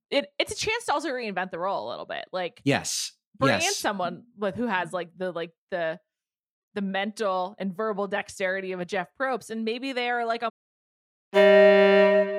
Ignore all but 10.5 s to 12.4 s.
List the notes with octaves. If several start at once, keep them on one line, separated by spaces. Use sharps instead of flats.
G3 D#5